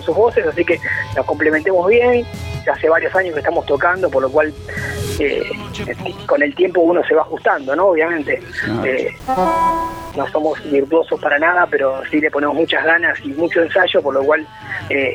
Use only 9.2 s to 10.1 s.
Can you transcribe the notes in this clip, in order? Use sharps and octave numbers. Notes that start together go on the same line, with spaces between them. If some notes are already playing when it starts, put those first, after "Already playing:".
C4
F#3
E4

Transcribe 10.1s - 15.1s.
no somos virtuosos para nada, pero sí le ponemos muchas ganas y mucho ensayo, por lo cual eh,